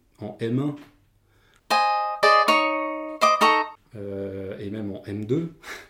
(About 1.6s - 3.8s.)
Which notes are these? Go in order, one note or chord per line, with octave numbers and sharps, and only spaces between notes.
C5 D#5 G#5
G#4 C5 D5 D#5
D#4 C#5 C#6
C5 D#5 D6
D#4 A4 A#5 C#6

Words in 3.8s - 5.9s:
et même en M2,